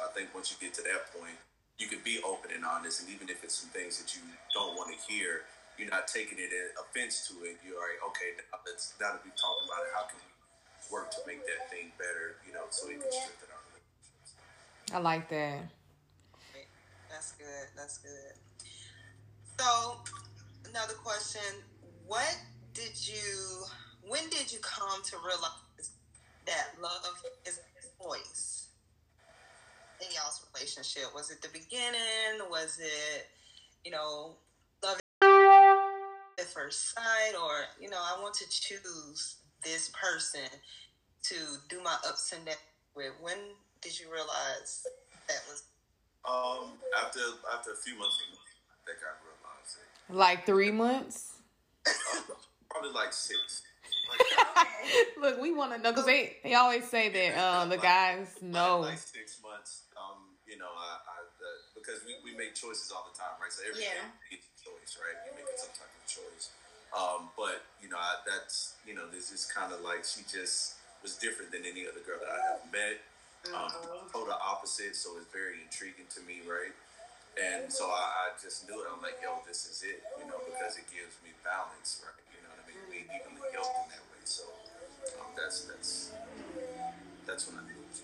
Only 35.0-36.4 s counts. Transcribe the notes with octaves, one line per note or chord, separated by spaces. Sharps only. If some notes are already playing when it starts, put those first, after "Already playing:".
G4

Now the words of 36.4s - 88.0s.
at first sight, or you know, I want to choose this person to do my ups and downs with? When did you realize that was? Um, after after a few months, I think I realized it. Like three months. Uh, probably like six. Like, Look, we want to know because they, they always say that uh, the guys know. like six months. Um, you know, I, I uh, because we, we make choices all the time, right? So every Yeah. day is a choice, right? You're making some type of choice. Um, but you know, I, that's you know, this is kind of like she just was different than any other girl that I have met. Um, total opposite, so it's very intriguing to me, right? And so I, I just knew it. I'm like, yo, this is it, you know, because it gives me balance, right? You know what I mean? We evenly yoked in that way. So um, that's that's that's when I knew it was